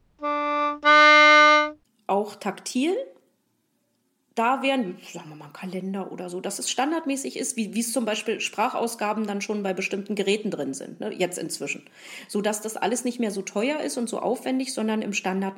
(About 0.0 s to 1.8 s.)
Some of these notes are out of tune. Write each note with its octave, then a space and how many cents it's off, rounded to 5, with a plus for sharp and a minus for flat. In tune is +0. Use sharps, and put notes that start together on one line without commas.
D4 +0
D4 +40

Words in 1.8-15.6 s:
auch taktil da wären, sagen wir mal, Kalender oder so, dass es standardmäßig ist, wie, wie es zum Beispiel Sprachausgaben dann schon bei bestimmten Geräten drin sind, ne, jetzt inzwischen. So dass das alles nicht mehr so teuer ist und so aufwendig, sondern im Standard